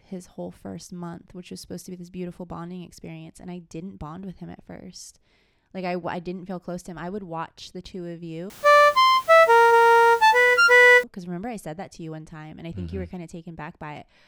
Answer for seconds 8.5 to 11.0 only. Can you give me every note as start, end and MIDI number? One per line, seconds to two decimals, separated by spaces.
8.65 8.88 74
8.96 9.17 84
9.29 9.43 76
9.48 9.71 70
9.72 10.13 70
10.21 10.30 81
10.34 10.53 71
10.58 10.66 89
10.70 10.97 71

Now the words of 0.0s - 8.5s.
his whole first month, which was supposed to be this beautiful bonding experience. And I didn't bond with him at first. Like, I, I didn't feel close to him. I would watch the two of you.